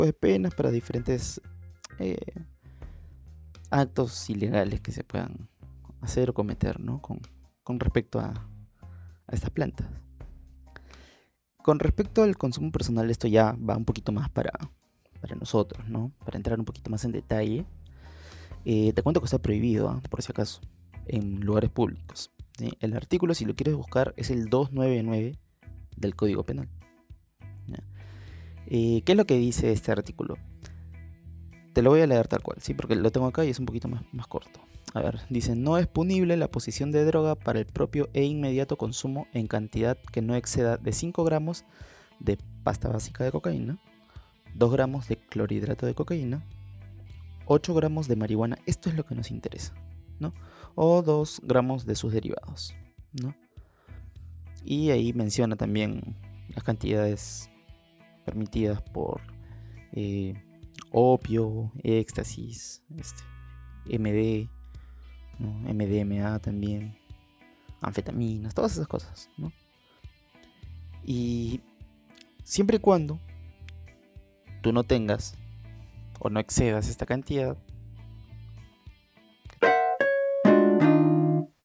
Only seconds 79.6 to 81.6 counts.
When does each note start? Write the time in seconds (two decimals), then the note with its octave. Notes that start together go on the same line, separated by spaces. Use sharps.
79.63 A#4 C5 D#5 E5 F#5
80.01 C#5
80.45 G#3 A3 D4 F4 F#4
80.80 D#3 D4 D#4 F4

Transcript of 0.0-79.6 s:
de penas para diferentes eh, actos ilegales que se puedan hacer o cometer ¿no? con, respecto a, estas plantas. Con respecto al consumo personal, esto ya va un poquito más para, para nosotros, ¿no? para entrar un poquito más en detalle. Eh, te cuento que está prohibido, ¿ah? por si acaso, en lugares públicos. El artículo, si lo quieres buscar, es el 299 del Código Penal. Eh, ¿Qué es lo que dice este artículo? Te lo voy a leer tal cual, sí, porque lo tengo acá y es un poquito más, corto. A ver, dice, no es punible la posición de droga para el propio e inmediato consumo en cantidad que no exceda de 5 gramos de pasta básica de cocaína, 2 gramos de clorhidrato de cocaína, 8 gramos de marihuana, esto es lo que nos interesa, ¿no? O 2 gramos de sus derivados, ¿no? Y ahí menciona también las cantidades permitidas por... Eh, opio, éxtasis, este, MD, MDMA también, anfetaminas, todas esas cosas, ¿no? Y siempre y cuando tú no tengas o no excedas esta cantidad, que,